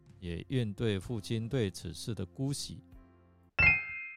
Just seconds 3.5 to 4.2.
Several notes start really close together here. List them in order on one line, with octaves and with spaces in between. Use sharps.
E7 C7 D#7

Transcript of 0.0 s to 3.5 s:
也愿对父亲对此事的姑息。